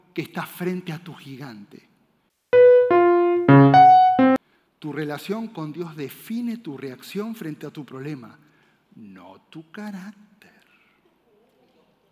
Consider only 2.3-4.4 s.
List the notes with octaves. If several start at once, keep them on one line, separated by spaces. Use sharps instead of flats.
B4
F4
C#3
F#5
C4